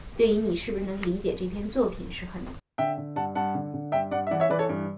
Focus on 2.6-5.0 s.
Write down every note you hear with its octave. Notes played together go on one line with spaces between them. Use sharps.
D3 E5 G5
D3
G2 F#5 A5
G2 F#5 A5
D3
D3
G2 E5 G5
G2 D5 F#5
E5
E3 D5 F#5
C#5 E5
E3 B4 D5
A4 C#5
G2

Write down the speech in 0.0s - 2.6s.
对于你是不是能理解这篇作品是很